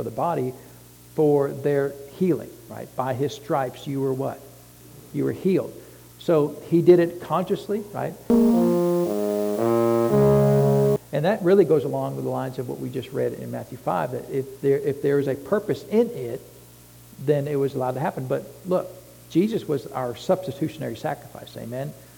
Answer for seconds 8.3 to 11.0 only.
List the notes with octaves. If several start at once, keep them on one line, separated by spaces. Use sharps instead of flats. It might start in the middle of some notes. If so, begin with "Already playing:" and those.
Already playing: G#3 A#3
F3
G#2
A#2
C#3 G#3
G#3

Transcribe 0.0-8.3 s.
the body, for their healing, right? By his stripes you were what? You were healed. So he did it consciously, right?